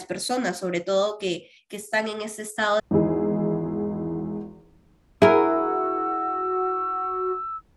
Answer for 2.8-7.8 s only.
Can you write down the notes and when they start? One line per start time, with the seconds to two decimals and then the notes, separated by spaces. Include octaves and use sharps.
2.91 G#1 E2 D#4 E4 G#4
5.22 E4 F#4 G#4 A#4 E6